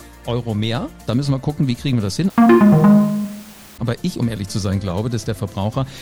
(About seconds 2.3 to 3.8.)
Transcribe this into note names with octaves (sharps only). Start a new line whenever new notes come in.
A#3
F4
G#3
D#3
G#3